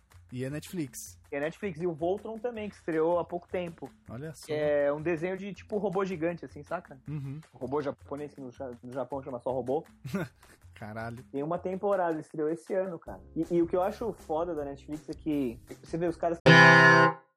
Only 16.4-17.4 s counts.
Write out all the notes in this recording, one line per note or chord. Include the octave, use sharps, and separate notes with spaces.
C3 E3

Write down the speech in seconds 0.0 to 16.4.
E é Netflix. Que é Netflix. E o Voltron também, que estreou há pouco tempo. Olha só. Que é um desenho de tipo robô gigante, assim, saca? Uhum. Robô japonês, que no, no Japão chama só robô. Caralho. Tem uma temporada, estreou esse ano, cara. E, e o que eu acho foda da Netflix é que você vê, os caras